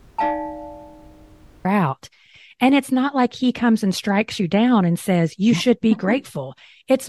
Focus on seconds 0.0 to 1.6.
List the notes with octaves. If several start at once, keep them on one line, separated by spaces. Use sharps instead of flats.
D#4 D5 F5 G#5 A5